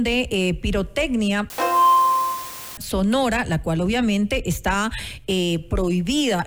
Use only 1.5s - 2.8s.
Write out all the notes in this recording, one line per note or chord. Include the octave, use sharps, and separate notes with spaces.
C4 F4 C5